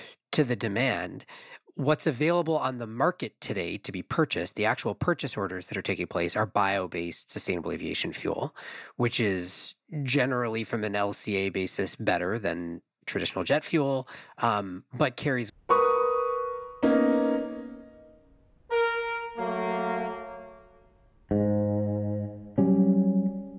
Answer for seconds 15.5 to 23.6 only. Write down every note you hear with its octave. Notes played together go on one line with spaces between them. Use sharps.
A#4 B4 C#6 D#6
A#3 B3 C#4 D#4
A#4
F#3 A3 A#3
G#2
F#3 G3 C#4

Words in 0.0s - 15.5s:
to the demand what's available on the market today to be purchased, the actual purchase orders that are taking place are bio based sustainable aviation fuel, which is generally from an LCA basis better than traditional jet fuel, um, but carries